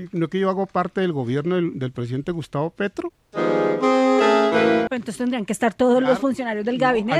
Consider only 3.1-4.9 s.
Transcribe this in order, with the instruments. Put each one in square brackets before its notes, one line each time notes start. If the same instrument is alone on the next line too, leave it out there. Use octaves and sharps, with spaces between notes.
[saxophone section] D#3 F3 G3 G#3 B3 G#4
C4 G#4
A3 C#4 G#4 A#4 E5
F#2 A2 E3 A#3 B4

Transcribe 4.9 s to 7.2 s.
Pero entonces tendrían que estar todos los funcionarios del gabinete.